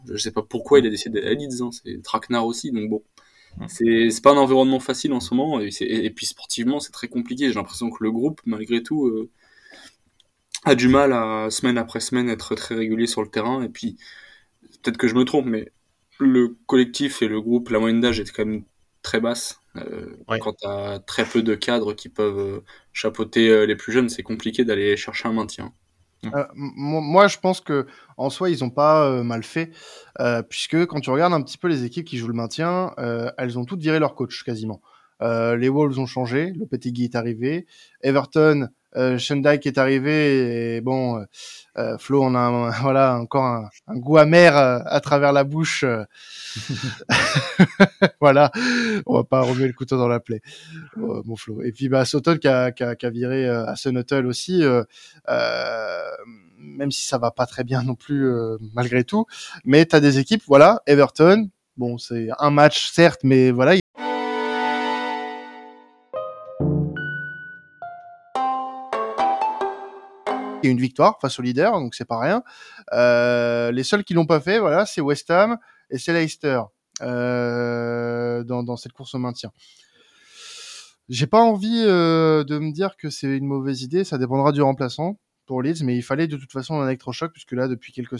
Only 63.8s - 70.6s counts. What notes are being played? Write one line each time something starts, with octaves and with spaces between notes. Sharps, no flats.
B3 D4 A4 B4 F#5 A#5
C5 D#5
E2 D3 F3
F#6
F5
C4
A3 C#5
B3 E4 G5
A5
G4
G#3 C4 F#5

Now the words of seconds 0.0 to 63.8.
Je sais pas pourquoi il a décidé d'aller à Leeds. Hein. C'est Traquenard aussi, donc bon. C'est pas un environnement facile en ce moment. Et, et puis sportivement, c'est très compliqué. J'ai l'impression que le groupe, malgré tout, euh, a du mal à, semaine après semaine, être très régulier sur le terrain. Et puis, peut-être que je me trompe, mais le collectif et le groupe, la moyenne d'âge est quand même très basse. Euh, quand tu as très peu de cadres qui peuvent euh, chapeauter euh, les plus jeunes, c'est compliqué d'aller chercher un maintien. moi, je pense que en soi, ils ont pas mal fait, puisque quand tu regardes un petit peu les équipes qui jouent le maintien, elles ont toutes viré leur coach quasiment. les Wolves ont changé, le Petit Guy est arrivé, Everton euh, qui est arrivé et bon, euh, euh, Flo, on a voilà encore un, goût amer euh, à travers la bouche. voilà, on va pas remuer le couteau dans la plaie, mon Flo. Et puis bah Soton qui a, qui a, qui a viré à Sunhotel aussi, même si ça va pas très bien non plus malgré tout. Mais tu as des équipes, voilà, Everton, Bon, c'est un match certes, mais voilà, il